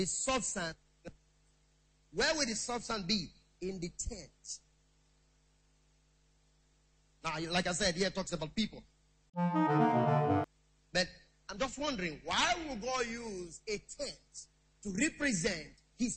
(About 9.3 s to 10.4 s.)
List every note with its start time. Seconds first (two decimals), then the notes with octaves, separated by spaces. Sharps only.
9.36 F3
9.54 D#4
9.68 D3
9.79 A#3
9.93 B2
10.06 D3
10.27 G2